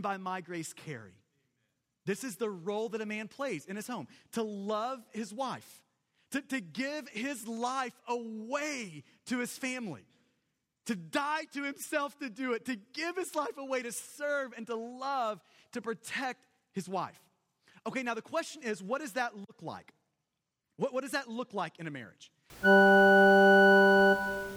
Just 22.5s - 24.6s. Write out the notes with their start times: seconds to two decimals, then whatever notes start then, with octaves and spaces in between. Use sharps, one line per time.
22.64 G3 F#6